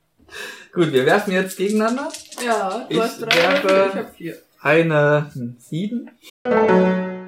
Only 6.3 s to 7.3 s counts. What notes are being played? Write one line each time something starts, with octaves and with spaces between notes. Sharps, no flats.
B3
A3
A4
A3
F#3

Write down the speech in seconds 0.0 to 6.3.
Gut, wir werfen jetzt gegeneinander. Ja, du Ich hast drei werfe- ich hab vier. Eine hm, sieben.